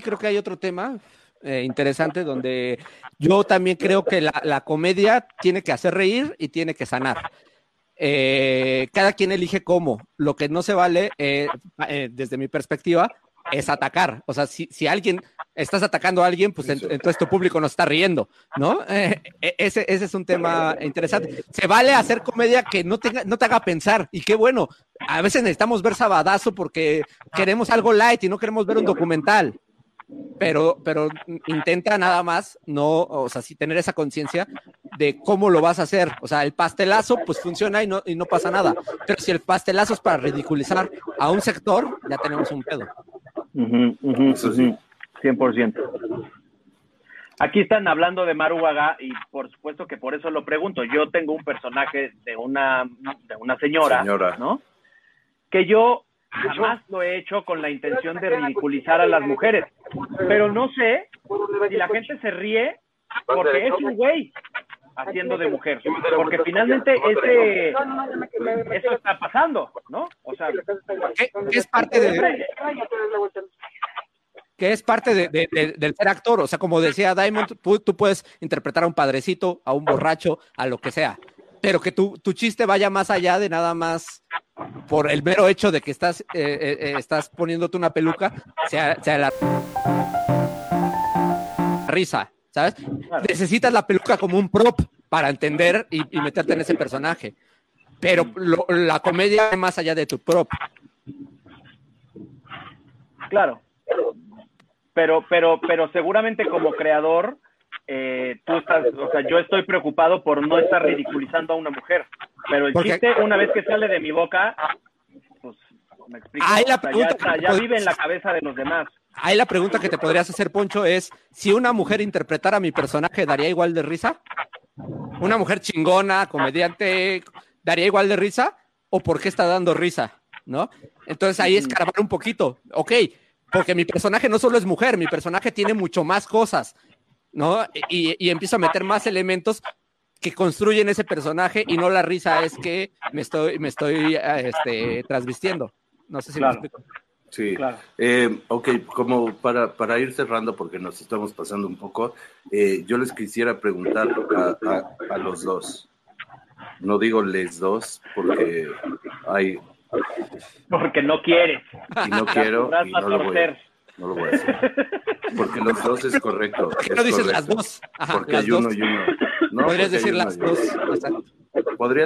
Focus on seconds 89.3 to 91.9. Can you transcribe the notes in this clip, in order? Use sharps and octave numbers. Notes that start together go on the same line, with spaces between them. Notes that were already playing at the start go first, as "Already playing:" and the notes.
Already playing: C5
C3 F3 D4
G5
C3 F3 D4 F5
G5
F5
C3 F3 D4 D5
F3 D4 F5
G5
A5
A5
F3 D4 G5
F5
F3 D4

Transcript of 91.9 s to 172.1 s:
risa, ¿sabes? Necesitas la peluca como un prop para entender y, y meterte en ese personaje. Pero lo- la comedia va más allá de tu prop. Claro. Pero, pero, pero seguramente como creador, eh, tú estás, o sea, yo estoy preocupado por no estar ridiculizando a una mujer. Pero el Porque- chiste, una vez que sale de mi boca, pues, me explico. Ahí la O sea, ya, pregunta ya vive en la cabeza de los demás. Ahí la pregunta que te podrías hacer, Poncho, es: si una mujer interpretara a mi personaje, ¿daría igual de risa? ¿Una mujer chingona, comediante, daría igual de risa? ¿O por qué está dando risa? ¿No? Entonces ahí escarbar un poquito. Ok, porque mi personaje no solo es mujer, mi personaje tiene mucho más cosas, ¿no? Y, y empiezo a meter más elementos que construyen ese personaje y no la risa es que me estoy, me estoy este, transvistiendo. No sé si Claro. me explico. Sí. Claro. Eh, ok, como para, para ir cerrando, porque nos estamos pasando un poco, eh, yo les quisiera preguntar a, a- a los dos. No digo les dos, porque hay, Porque no quiere. y no quiero, y no lo, voy no lo voy a hacer. Porque los dos es correcto. ¿Por qué es no dices las dos? Ajá, porque las hay uno y uno. No, Podrías decir uno las dos. Exacto. Podría